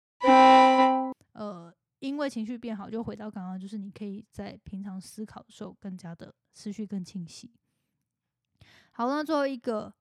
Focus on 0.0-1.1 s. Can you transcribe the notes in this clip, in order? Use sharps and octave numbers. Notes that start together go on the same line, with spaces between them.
C4 B5